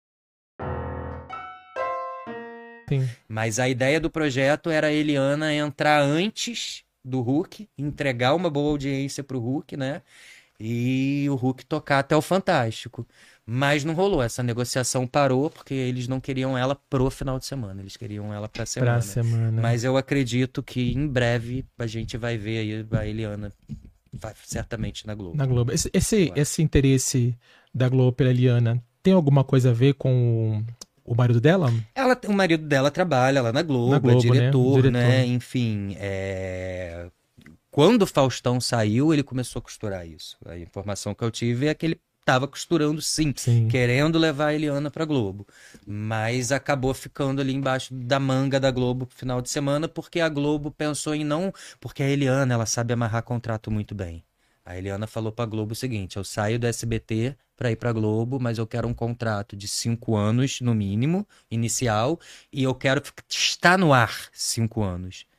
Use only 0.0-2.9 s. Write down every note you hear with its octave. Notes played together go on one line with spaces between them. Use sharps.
E1 F#2 C#3
F#5 E6
C5 E5 F5
A#3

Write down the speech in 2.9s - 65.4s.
sim. Mas a ideia do projeto era a Eliana entrar antes do Hulk, entregar uma boa audiência pro Hulk, né? E o Hulk tocar até o Fantástico. Mas não rolou, essa negociação parou porque eles não queriam ela pro final de semana, eles queriam ela pra semana. Pra semana. Mas eu acredito que em breve a gente vai ver aí a Eliana vai- certamente na Globo. Na Globo. Esse, esse, esse interesse da Globo pela Eliana tem alguma coisa a ver com o, marido dela? Ela, o marido dela trabalha lá na Globo, Na Globo, é né? diretor, Diretor. né? Enfim, é... quando o Faustão saiu, ele começou a costurar isso. A informação que eu tive é que ele estava costurando sim, Sim. querendo levar a Eliana pra Globo. Mas acabou ficando ali embaixo da manga da Globo pro final de semana, porque a Globo pensou em não. Porque a Eliana, ela sabe amarrar contrato muito bem. A Eliana falou pra Globo o seguinte: eu saio do SBT pra ir pra Globo, mas eu quero um contrato de cinco anos, no mínimo, inicial, e eu quero estar no ar cinco anos.